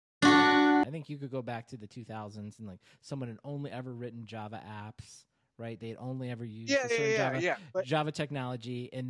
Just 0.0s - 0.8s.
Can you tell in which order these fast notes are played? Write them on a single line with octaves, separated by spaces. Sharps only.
D4 F#4 F#5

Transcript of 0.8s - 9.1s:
I think you could go back to the 2000s and like someone had only ever written Java apps. Right, they had only ever used Yeah, yeah, yeah, Java, yeah, but- Java technology, and